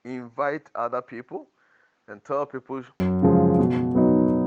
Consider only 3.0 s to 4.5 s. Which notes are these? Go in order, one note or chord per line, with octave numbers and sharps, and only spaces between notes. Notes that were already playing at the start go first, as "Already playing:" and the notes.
Already playing: F#2
C#3 F3 G#3
B2
F#3 B3 D#4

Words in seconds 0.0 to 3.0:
Invite other people and tell people,